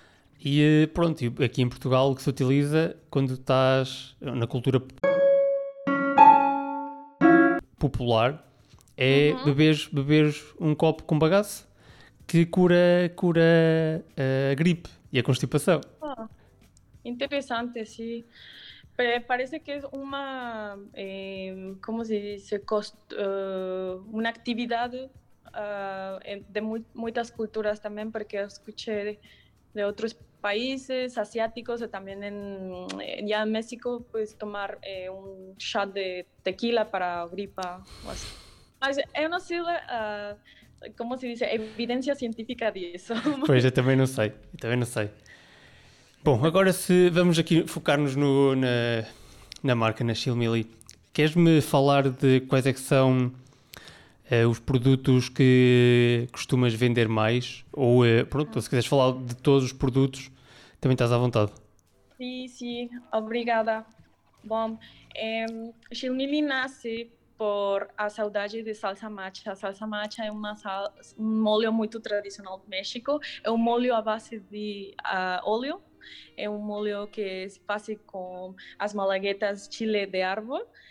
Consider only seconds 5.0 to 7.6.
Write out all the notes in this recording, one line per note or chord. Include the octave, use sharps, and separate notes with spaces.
C#5
C#4
C#4 G#5 A5
C#4 E4 F4